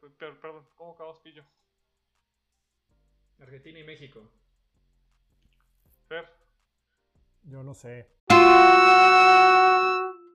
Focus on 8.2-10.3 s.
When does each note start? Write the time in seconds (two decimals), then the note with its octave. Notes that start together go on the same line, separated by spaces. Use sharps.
8.30 F4 F#4 F#5 E6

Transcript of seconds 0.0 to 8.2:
perdón, ¿cómo quedamos, Pillo? Argentina y México. Fer. Yo no sé.